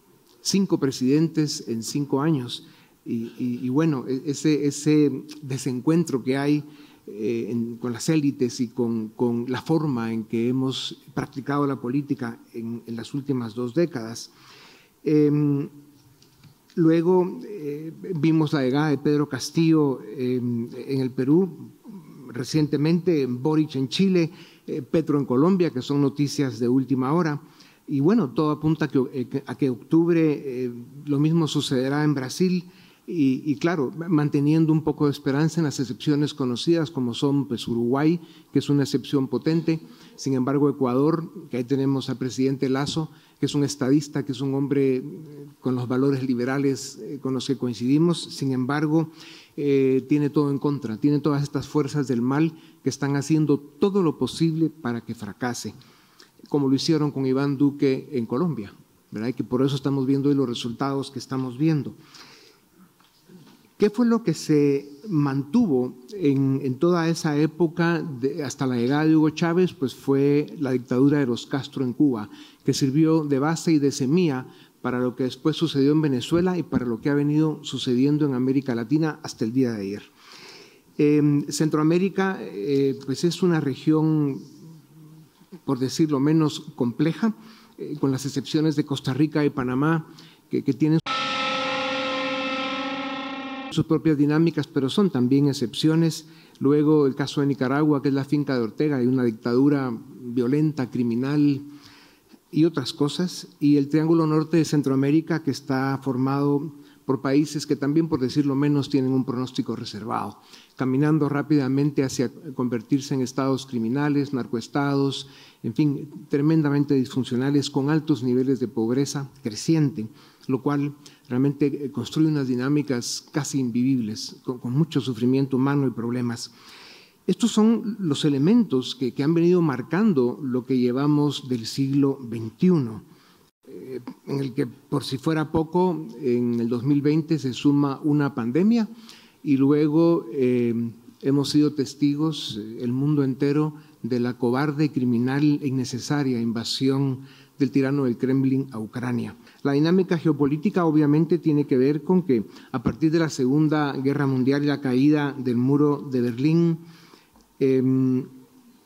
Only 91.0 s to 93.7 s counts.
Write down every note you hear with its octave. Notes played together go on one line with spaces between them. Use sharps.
C4 C#4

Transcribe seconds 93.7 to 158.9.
sus propias dinámicas, pero son también excepciones. Luego el caso de Nicaragua, que es la finca de Ortega, hay una dictadura violenta, criminal y otras cosas. Y el Triángulo Norte de Centroamérica, que está formado por países que también, por decirlo menos, tienen un pronóstico reservado, caminando rápidamente hacia convertirse en estados criminales, narcoestados, en fin, tremendamente disfuncionales, con altos niveles de pobreza creciente, lo cual realmente eh, construye unas dinámicas casi invivibles, con, mucho sufrimiento humano y problemas. Estos son los elementos que, han venido marcando lo que llevamos del siglo XXI, eh, en el que, por si fuera poco, en el 2020 se suma una pandemia y luego eh, hemos sido testigos, el mundo entero, de la cobarde, criminal e innecesaria invasión del tirano del Kremlin a Ucrania. La dinámica geopolítica obviamente tiene que ver con que a partir de la Segunda Guerra Mundial y la caída del muro de Berlín, em,